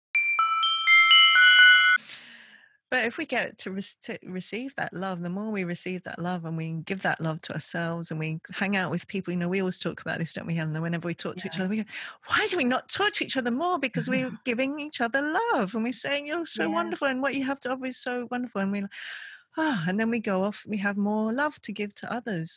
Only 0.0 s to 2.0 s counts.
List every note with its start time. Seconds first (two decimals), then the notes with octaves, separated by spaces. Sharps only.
0.15 D7
0.39 E6
0.63 G7
0.87 C7
1.11 F#7
1.35 F#6
1.59 F#6